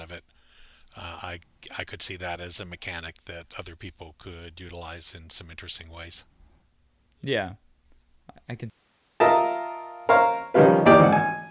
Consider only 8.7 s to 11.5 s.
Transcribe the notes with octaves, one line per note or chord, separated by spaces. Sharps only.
F4 A#4 D#5 E5 A5
A#4 C5 C#5 F5
D#3 F3 G3 C#4 F4 B4
E2 A#3 D#4 G4 D5 G5
G#1 F#5
G#5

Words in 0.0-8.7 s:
of it. Uh, I I could see that as a mechanic that other people could utilize in some interesting ways. Yeah, I can